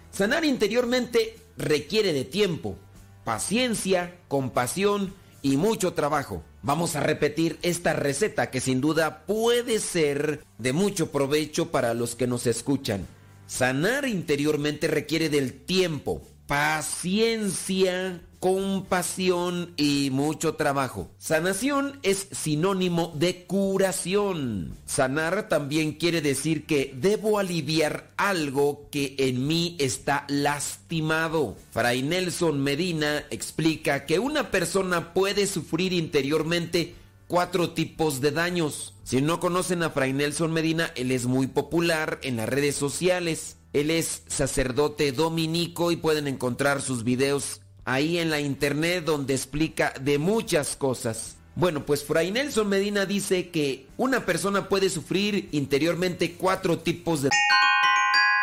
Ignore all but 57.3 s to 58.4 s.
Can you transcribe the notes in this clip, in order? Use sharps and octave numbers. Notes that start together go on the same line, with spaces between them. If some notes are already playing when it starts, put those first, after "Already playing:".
G#5 A#6 C#7 D#7 F7
C6 F#6 G6
C#6 D#7
C6 B6
D7
G#6 B6 D#7